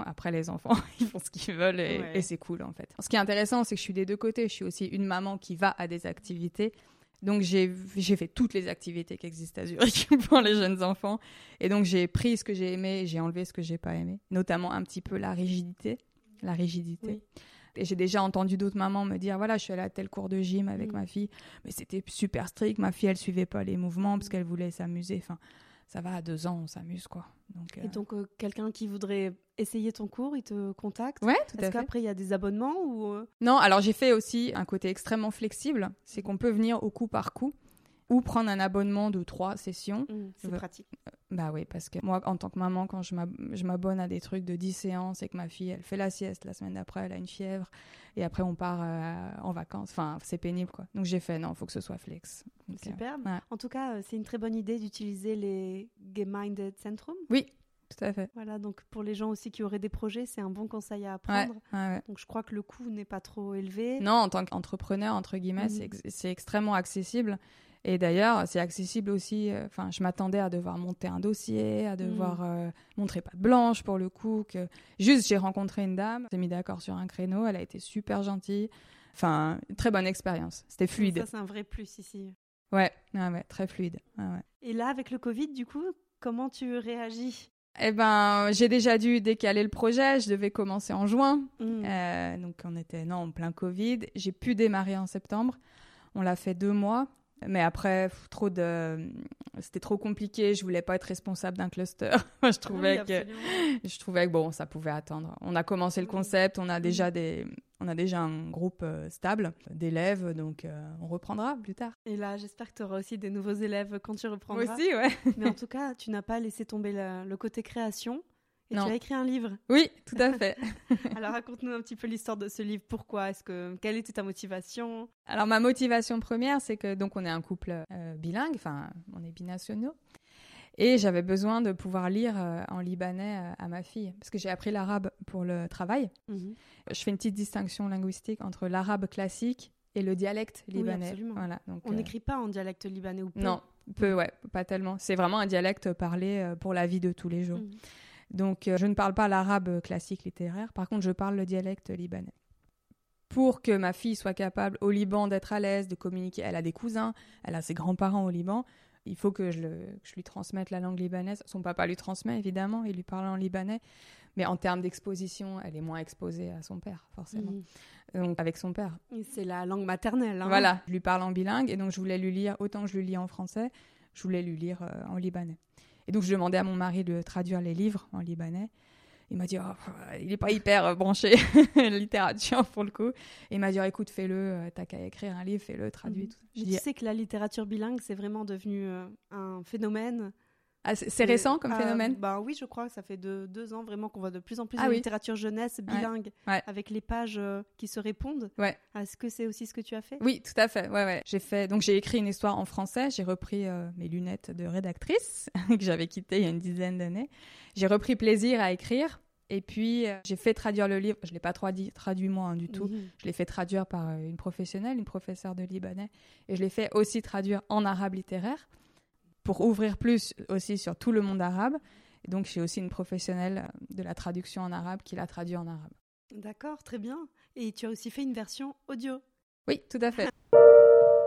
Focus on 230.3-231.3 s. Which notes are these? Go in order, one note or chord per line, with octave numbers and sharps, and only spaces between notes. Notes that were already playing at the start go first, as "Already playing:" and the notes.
A#4 D5 E5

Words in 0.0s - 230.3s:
Après, les enfants, ils font ce qu'ils veulent et, c'est cool en fait. Ce qui est intéressant, c'est que je suis des deux côtés. Je suis aussi une maman qui va à des activités. Donc j'ai fait toutes les activités qui existent à Zurich pour les jeunes enfants. Et donc j'ai pris ce que j'ai aimé et j'ai enlevé ce que j'ai pas aimé. Notamment un petit peu la rigidité. La rigidité. Et j'ai déjà entendu d'autres mamans me dire voilà, je suis allée à tel cours de gym avec ma fille, mais c'était super strict. Ma fille, elle suivait pas les mouvements parce qu'elle voulait s'amuser. Enfin, ça va à deux ans, on s'amuse quoi. Donc, Et donc, euh, quelqu'un qui voudrait essayer ton cours, il te contacte Ouais, tout Est-ce qu'après, il y a des abonnements ou euh? Non, alors j'ai fait aussi un côté extrêmement flexible. C'est qu'on peut venir au coup par coup ou prendre un abonnement de trois sessions. Mmh, c'est pratique. Euh, bah oui, parce que moi, en tant que maman, quand je m'abonne à des trucs de 10 séances et que ma fille, elle fait la sieste, la semaine d'après, elle a une fièvre, et après, on part euh, en vacances. Enfin, c'est pénible, quoi. Donc, j'ai fait, non, il faut que ce soit flex. Super. En tout cas, euh, c'est une très bonne idée d'utiliser les Geminded Centrum. Oui, tout à fait. Voilà, donc pour les gens aussi qui auraient des projets, c'est un bon conseil à apprendre. donc je crois que le coût n'est pas trop élevé. Non, en tant qu'entrepreneur, entre guillemets, mmh. c'est extrêmement accessible. Et d'ailleurs, c'est accessible aussi. Euh, enfin, je m'attendais à devoir monter un dossier, à devoir mm. euh, montrer pas de blanche pour le coup. Que juste, j'ai rencontré une dame, s'est mis d'accord sur un créneau, elle a été super gentille. Enfin, très bonne expérience. C'était fluide. Ça, c'est un vrai plus ici. Ouais, ouais, très fluide. Et là, avec le Covid, du coup, comment tu réagis? Eh ben, j'ai déjà dû décaler le projet. Je devais commencer en juin. Mm. Euh, donc, on était non en plein Covid. J'ai pu démarrer en septembre. On l'a fait deux mois. Mais après, trop de, c'était trop compliqué. Je voulais pas être responsable d'un cluster. je trouvais que, je trouvais que bon, ça pouvait attendre. On a commencé le concept, on a déjà des, on a déjà un groupe euh, stable d'élèves, donc euh, on reprendra plus tard. Et là, j'espère que tu auras aussi des nouveaux élèves quand tu reprendras. Aussi, ouais. Mais en tout cas, tu n'as pas laissé tomber le côté création Et tu as écrit un livre Oui, tout à fait. Alors raconte-nous un petit peu l'histoire de ce livre. Pourquoi Est-ce que quelle était ta motivation? Alors ma motivation première, c'est que donc on est un couple euh, bilingue, enfin on est binationaux, et j'avais besoin de pouvoir lire euh, en libanais euh, à ma fille parce que j'ai appris l'arabe pour le travail. Mhm. Je fais une petite distinction linguistique entre l'arabe classique et le dialecte libanais. Oui, voilà. Donc, on n'écrit pas en dialecte libanais ou peu? Non, peu, ouais, pas tellement. C'est vraiment un dialecte parlé pour la vie de tous les jours. Mhm. Donc, euh, je ne parle pas l'arabe classique littéraire. Par contre, je parle le dialecte libanais. Pour que ma fille soit capable au Liban d'être à l'aise, de communiquer, elle a des cousins, elle a ses grands-parents au Liban, il faut que je, lui transmette la langue libanaise. Son papa lui transmet, évidemment, il lui parle en libanais. Mais en termes d'exposition, elle est moins exposée à son père, forcément. Donc, avec son père. C'est la langue maternelle. Hein. Voilà, je lui parle en bilingue, et donc je voulais lui lire, autant que je lui lis en français, je voulais lui lire euh, en libanais. Et donc, je demandais à mon mari de traduire les livres en libanais. Il m'a dit, oh, il n'est pas hyper euh, branché littérature pour le coup. Et il m'a dit, oh, écoute, fais-le, euh, t'as qu'à écrire un livre, fais-le, traduis. Mhm. Tout. Je tu sais que la littérature bilingue, c'est vraiment devenu euh, un phénomène ah, c'est récent comme ah, phénomène? bah Oui, je crois que ça fait deux ans vraiment qu'on voit de plus en plus ah de littérature jeunesse bilingue avec les pages euh, qui se répondent. Ouais. Est-ce que c'est aussi ce que tu as fait? Oui, tout à fait. Ouais, ouais. J'ai fait donc j'ai écrit une histoire en français. J'ai repris euh, mes lunettes de rédactrice que j'avais quittées il y a une dizaine d'années. J'ai repris plaisir à écrire. Et puis, euh, j'ai fait traduire le livre. Je ne l'ai pas traduit, traduit moi hein, du tout. Je l'ai fait traduire par une professionnelle, une professeure de libanais. Et je l'ai fait aussi traduire en arabe littéraire pour ouvrir plus aussi sur tout le monde arabe. Et donc, j'ai aussi une professionnelle de la traduction en arabe qui l'a traduit en arabe. D'accord, très bien. Et tu as aussi fait une version audio. Oui, tout à fait.